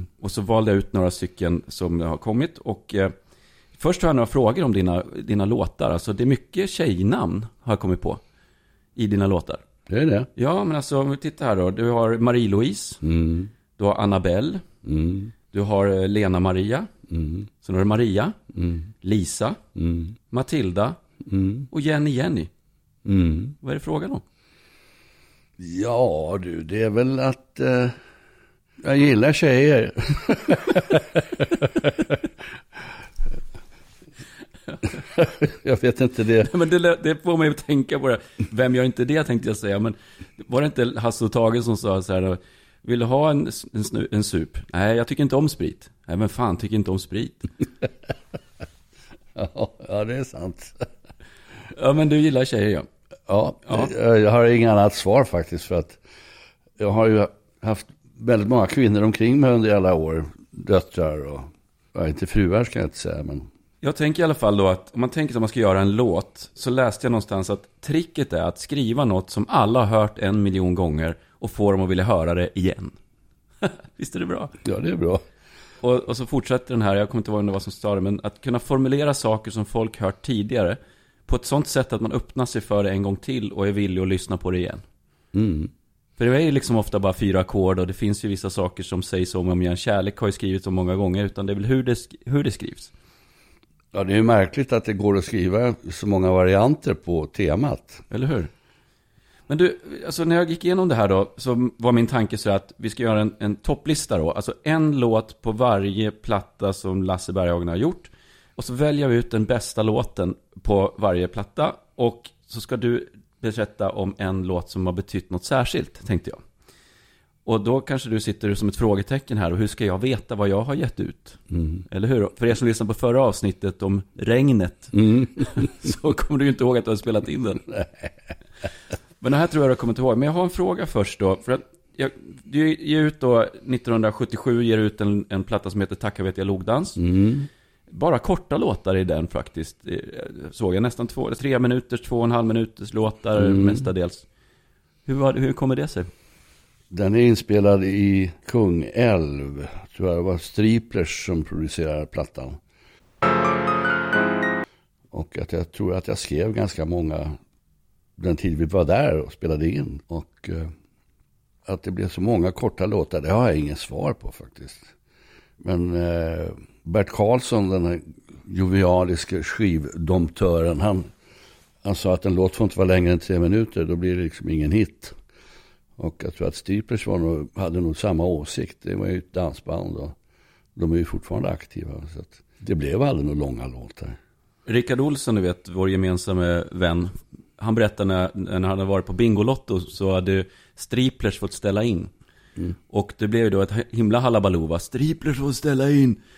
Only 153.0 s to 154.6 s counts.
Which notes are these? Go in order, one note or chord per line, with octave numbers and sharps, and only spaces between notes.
F#2 C#3 F3 A3 E6
D6
D#6
F#6
F6
G#2 F3 G#3 C4 E4 F#6
A#6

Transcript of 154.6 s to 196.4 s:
Och att jag tror att jag skrev ganska många den tid vi var där och spelade in. Och eh, att det blev så många korta låtar, det har jag ingen svar på faktiskt. Men eh, Bert Karlsson, den här jovialiske skivdomptören, han, han sa att en låt får inte vara längre än tre minuter, då blir det liksom ingen hit. Och jag tror att Striplers var nog, hade nog samma åsikt. Det var ju ett dansband och de är ju fortfarande aktiva. Så det blev aldrig några långa låtar. Rickard Olsson, du vet, vår gemensamma vän. Han berättade när, när han hade varit på Bingolotto så hade Striplers fått ställa in. Och det blev ju då ett himla halabaloo, va? Stripler får ställa in,